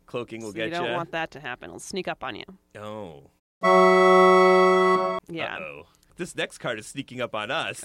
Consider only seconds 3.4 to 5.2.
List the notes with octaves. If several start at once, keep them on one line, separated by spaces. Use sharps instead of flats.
F#3 E5 C#6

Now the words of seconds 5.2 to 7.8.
Yeah. Uh-oh. This next card is sneaking up on us.